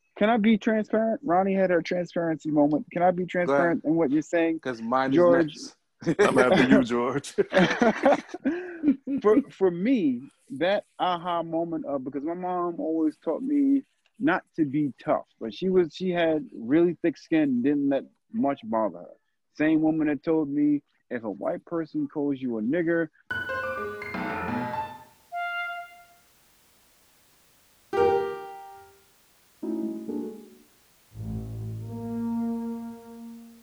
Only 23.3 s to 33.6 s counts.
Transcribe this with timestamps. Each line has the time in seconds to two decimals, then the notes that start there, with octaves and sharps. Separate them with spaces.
23.31 F#6
23.49 C5
23.63 D6
23.77 G#3
24.02 C7
24.14 B1
24.30 F1
24.48 B2
24.73 A5
25.32 F5
27.93 G4 A#4
29.62 A3 C#4 D#4 E4 F#4
29.83 G#3
30.08 G#3 A#3 D4 F#4 G#4 A4
31.13 A1
31.86 A#3